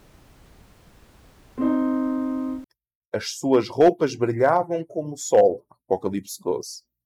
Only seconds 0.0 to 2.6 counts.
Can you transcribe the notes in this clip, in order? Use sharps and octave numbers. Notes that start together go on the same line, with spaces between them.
C4 D#4